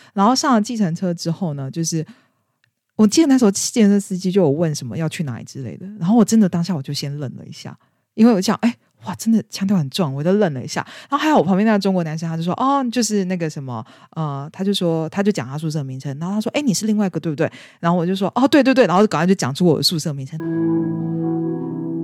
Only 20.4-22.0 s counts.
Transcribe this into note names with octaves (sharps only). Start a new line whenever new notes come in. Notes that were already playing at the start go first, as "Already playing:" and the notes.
Already playing: E3 E4
A2
E3
B3 E4
F#4
C3
E3